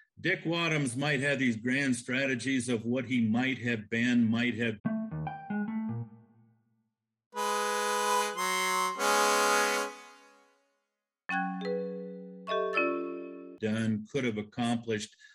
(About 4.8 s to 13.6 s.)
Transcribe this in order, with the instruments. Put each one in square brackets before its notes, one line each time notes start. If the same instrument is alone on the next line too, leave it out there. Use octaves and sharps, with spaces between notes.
[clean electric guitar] A3
D#2
G5
G#3
A3
A#2
[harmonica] G#3 B4
F#3 C6
G#3 B3 C#4
[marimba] F#3 C#4 G5 F#6 G#6
G#4 B4
G4 A4 D#5 E5 C#6
C#4 F4 D5 E6 A6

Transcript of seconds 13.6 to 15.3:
done, could have accomplished.